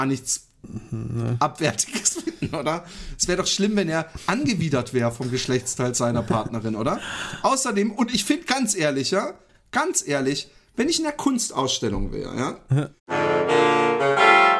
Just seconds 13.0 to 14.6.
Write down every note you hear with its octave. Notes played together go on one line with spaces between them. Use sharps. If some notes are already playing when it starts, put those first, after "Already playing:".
F2 G#2 D3
A#2 D3 F#3 A#3
C#3
F3 G3 A3 C#4 F4 E5